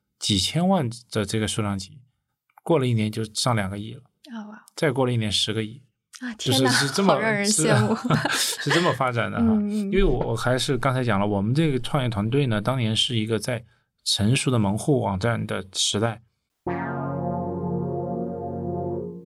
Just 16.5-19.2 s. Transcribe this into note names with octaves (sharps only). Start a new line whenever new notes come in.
F#2 C#3 F3 A#3